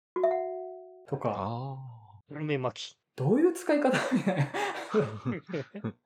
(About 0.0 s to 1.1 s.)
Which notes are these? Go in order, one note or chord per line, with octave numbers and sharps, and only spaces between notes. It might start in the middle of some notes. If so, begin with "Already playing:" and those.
F#4
E5
F#5